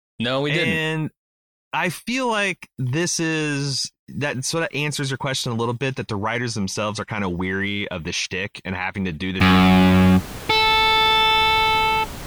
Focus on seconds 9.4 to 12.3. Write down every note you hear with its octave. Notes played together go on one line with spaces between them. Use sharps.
F#2
A4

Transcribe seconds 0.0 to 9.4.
no, we didn't. And I feel like this is that sort of answers your question a little bit that the writers themselves are kind of weary of the shtick and having to do the